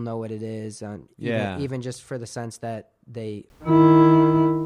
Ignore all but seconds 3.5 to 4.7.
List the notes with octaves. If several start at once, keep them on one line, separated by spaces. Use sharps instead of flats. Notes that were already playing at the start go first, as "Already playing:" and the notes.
D#3 E4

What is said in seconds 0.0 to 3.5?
know what it is um, Yeah. even, even just for the sense that they